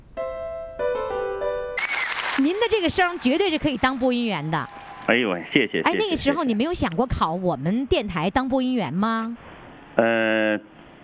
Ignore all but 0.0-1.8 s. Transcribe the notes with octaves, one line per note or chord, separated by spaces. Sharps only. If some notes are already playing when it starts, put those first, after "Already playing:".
C5 E5
B4 D5
A4 C5
G4 B4
B4 D5